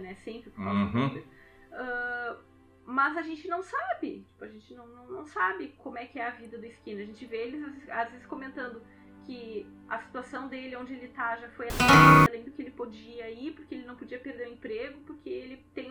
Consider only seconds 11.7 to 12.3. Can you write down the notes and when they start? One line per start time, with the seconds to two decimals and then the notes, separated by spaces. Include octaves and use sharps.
11.80 B3
11.88 F#2 D#3 C#4